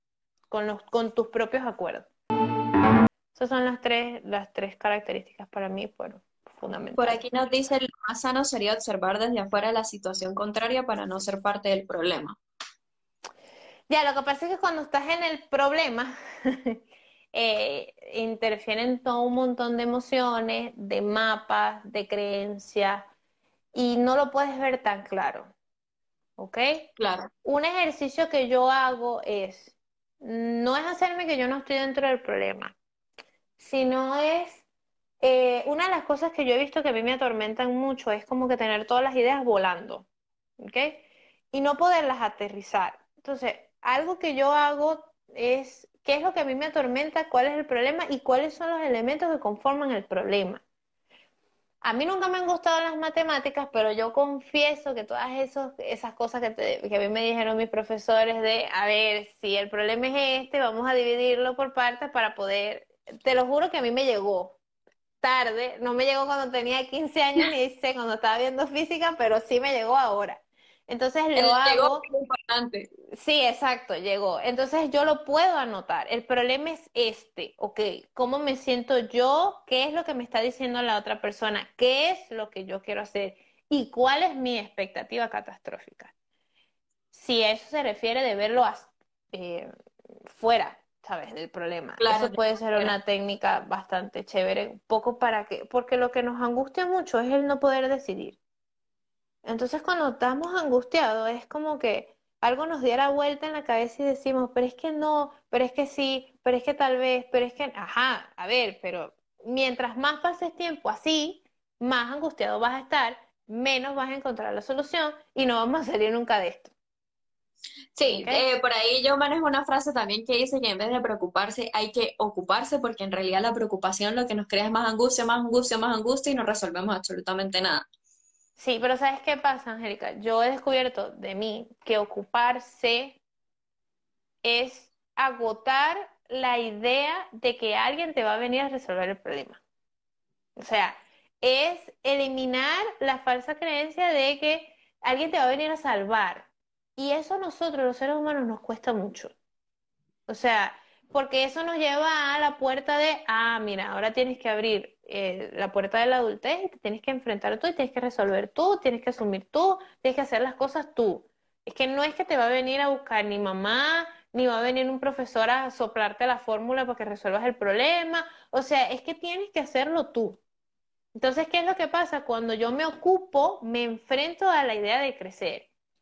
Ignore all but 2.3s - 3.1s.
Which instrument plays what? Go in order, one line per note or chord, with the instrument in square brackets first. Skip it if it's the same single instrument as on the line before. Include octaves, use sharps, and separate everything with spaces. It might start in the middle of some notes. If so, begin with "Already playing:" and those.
Already playing: [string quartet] A#2 A3 D4 A4
[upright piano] G2
A2
A#2